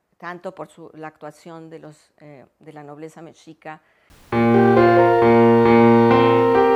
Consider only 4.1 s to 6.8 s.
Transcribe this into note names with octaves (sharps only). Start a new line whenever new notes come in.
A#2
G4
F4 C5
A#4
A#2
A#2
C4
G4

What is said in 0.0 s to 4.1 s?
tanto por la actuación de, los, eh, de la nobleza mexica